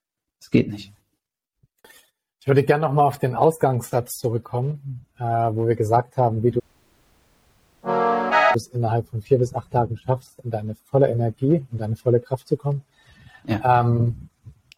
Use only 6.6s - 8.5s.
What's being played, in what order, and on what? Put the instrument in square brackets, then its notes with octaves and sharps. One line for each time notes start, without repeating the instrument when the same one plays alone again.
[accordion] D3 F#3 A#3
D#5 E5 F#5 G#5 A#5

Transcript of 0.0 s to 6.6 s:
Das geht nicht. Ich würde gerne nochmal auf den Ausgangssatz zurückkommen, äh, wo wir gesagt haben, wie du